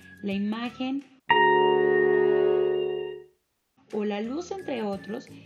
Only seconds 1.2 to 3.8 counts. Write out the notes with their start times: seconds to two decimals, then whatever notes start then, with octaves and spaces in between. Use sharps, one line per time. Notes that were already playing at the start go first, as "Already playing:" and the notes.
1.30 D2 F#4 G#4 A#5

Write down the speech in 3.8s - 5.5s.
o la luz, entre otros,